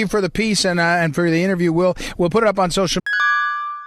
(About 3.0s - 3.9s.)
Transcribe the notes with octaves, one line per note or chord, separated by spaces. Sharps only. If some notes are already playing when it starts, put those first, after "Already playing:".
G#6
F#6
D6